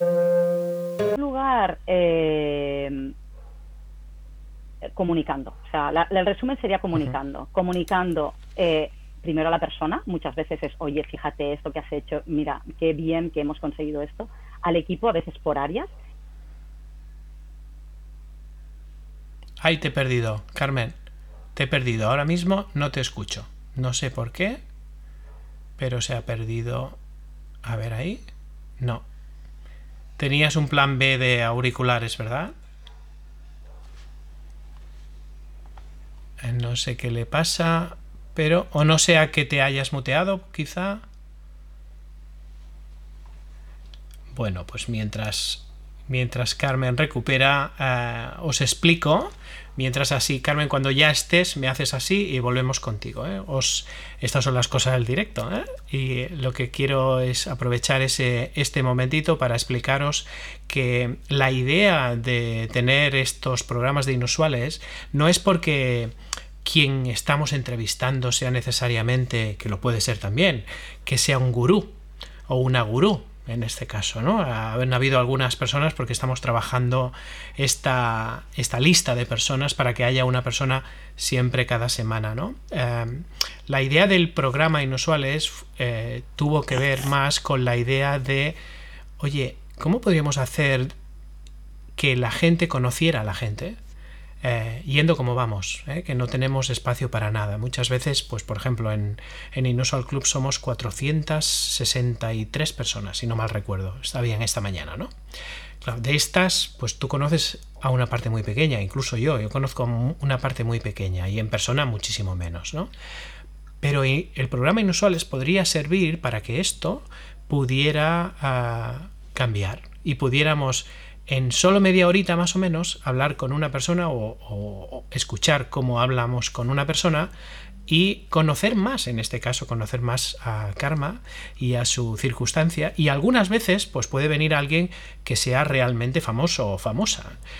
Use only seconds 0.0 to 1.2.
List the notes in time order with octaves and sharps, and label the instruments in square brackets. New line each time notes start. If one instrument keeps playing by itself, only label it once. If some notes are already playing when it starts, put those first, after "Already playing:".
Already playing: [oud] F3
G#3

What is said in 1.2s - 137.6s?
lugar, eh, comunicando. O sea, el resumen sería comunicando. Comunicando eh, primero a la persona, muchas veces es, oye, fíjate esto que has hecho, mira, qué bien que hemos conseguido esto. Al equipo, a veces por áreas. Ay, te he perdido, Carmen. Te he perdido. Ahora mismo no te escucho. No sé por qué, pero se ha perdido. A ver ahí. No. Tenías un plan B de auriculares, ¿verdad? Eh, no sé qué le pasa, pero o no sea que te hayas muteado, quizá. Bueno, pues mientras mientras Carmen recupera, eh, os explico. Mientras así, Carmen, cuando ya estés, me haces así y volvemos contigo. ¿eh? Os, estas son las cosas del directo. Y lo que quiero es aprovechar ese, este momentito para explicaros que la idea de tener estos programas de inusuales no es porque quien estamos entrevistando sea necesariamente, que lo puede ser también, que sea un gurú o una gurú en este caso, ¿no? Han habido algunas personas porque estamos trabajando esta, esta lista de personas para que haya una persona siempre cada semana, ¿no? Em, la idea del programa Inusuales eh, tuvo que ver más con la idea de, oye, ¿cómo podríamos hacer que la gente conociera a la gente? Eh, yendo como vamos, eh, que no tenemos espacio para nada. Muchas veces, pues por ejemplo, en, en Inusual Club somos 463 personas, si no mal recuerdo. Está bien esta mañana, ¿no? de estas, pues tú conoces a una parte muy pequeña, incluso yo, yo conozco una parte muy pequeña y en persona muchísimo menos, ¿no? Pero el programa Inusuales podría servir para que esto pudiera ah, cambiar y pudiéramos en solo media horita más o menos hablar con una persona o, escuchar cómo hablamos con una persona y conocer más, en este caso, conocer más a Karma y a su circunstancia. Y algunas veces, pues puede venir alguien que sea realmente famoso o famosa.